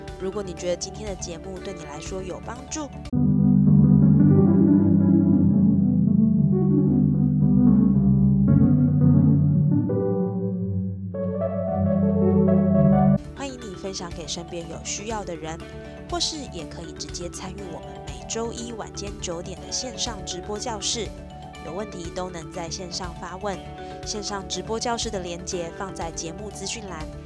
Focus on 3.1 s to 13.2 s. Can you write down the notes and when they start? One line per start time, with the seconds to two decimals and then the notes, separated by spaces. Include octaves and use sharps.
3.13 E2 D3 G3 B3
3.39 B3
3.67 E2 D3 G3 A3
3.84 B3
4.02 A3 C#4
4.19 G2 E3 G3 B3 D4
4.31 G4
4.39 F#4
4.46 C#4 E4
4.67 D4
4.73 G2 E3 G3 C#4 E4
5.00 C#4 E4
5.21 C#4
5.26 F#2 C#3 E3 G3 B3 D4
5.53 A3 C#4
5.80 F#2 C#3 E3 G3 B3
6.07 A3
6.34 E2 D3 G3
6.52 F#4
6.62 E4
6.70 D4
6.78 C#4
6.87 E2 D3 G3 B3
7.14 B3
7.40 C#2 C#3 G3 B3
7.57 B3
7.67 A3 C#4
7.94 C#2 C#3 G3
8.47 F#2 D3 F#3 A3 C#4
8.61 B3
8.74 B3
8.88 B3
9.01 F#2 D3 F#3 B3
9.14 A3 C#4
9.54 A2 F#3
9.71 B3 D4
9.89 G4 B4
10.08 A2 F#3
10.61 G2 F#3
11.14 G2 F#3 A4 C#5
11.35 D5
11.41 C#5 E5
11.68 F#2 E3 G3 D5 F#5
11.85 C#5 E5
12.03 A4 C#5
12.21 F#2 E3 G3 F#4 A4
12.48 C#5 E5
12.74 D2 D3 G3 C#5 E5
12.92 D5 F#5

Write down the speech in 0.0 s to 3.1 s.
如果你觉得今天的节目对你来说有帮助，